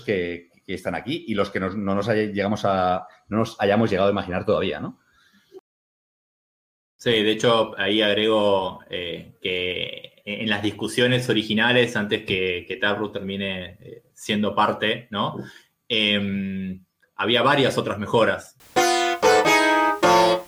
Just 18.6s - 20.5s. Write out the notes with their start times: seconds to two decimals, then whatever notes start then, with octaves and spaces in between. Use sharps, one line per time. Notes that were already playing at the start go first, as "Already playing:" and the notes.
18.76 B3 F4
19.23 G#2 A4 B4
19.45 D#4 E4 G#4
20.03 A2 F3 F4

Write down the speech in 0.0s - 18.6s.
que, están aquí y los que no, nos llegamos a, no nos hayamos llegado a imaginar todavía, ¿no? Sí, de hecho, ahí agrego eh, que en las discusiones originales, antes que, que termine eh, siendo parte, ¿no? Em, había varias otras mejoras